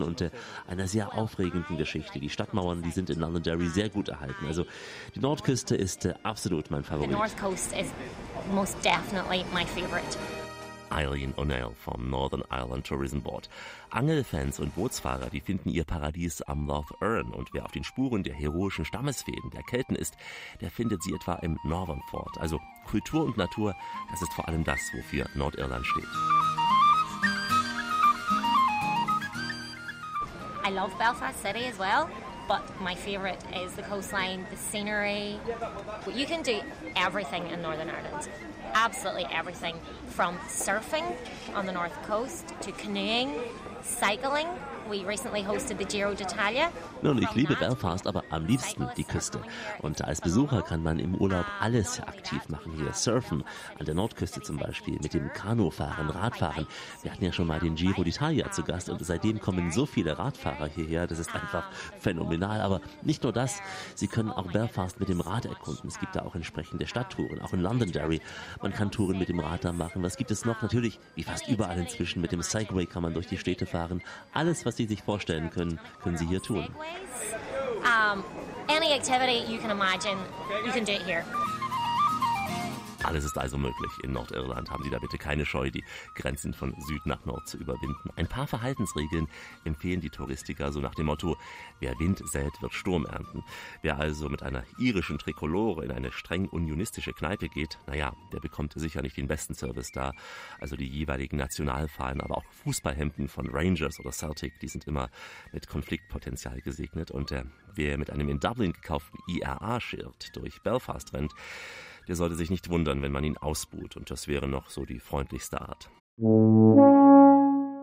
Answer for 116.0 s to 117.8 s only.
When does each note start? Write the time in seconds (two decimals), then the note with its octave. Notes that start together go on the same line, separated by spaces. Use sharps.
116.20 A2
116.74 C#4